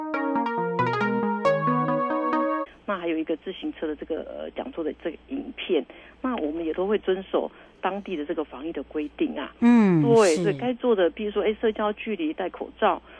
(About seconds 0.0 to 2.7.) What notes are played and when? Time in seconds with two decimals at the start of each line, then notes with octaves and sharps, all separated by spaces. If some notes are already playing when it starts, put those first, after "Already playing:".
Already playing: D#4
0.14 C#4 A#4
0.35 A#3
0.46 A#4
0.58 F3
0.79 B2 B4
0.86 A#4
0.93 G#4
1.01 G#3 A#4
1.23 G#3
1.45 D#3 C#5
1.67 B3
1.88 B3
2.10 D#4
2.33 D#4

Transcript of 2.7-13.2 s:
那还有一个自行车的这个呃讲座的这个影片，那我们也都会遵守当地的这个防疫的规定啊，嗯，对，所以该做的，比如说哎社交距离、戴口罩。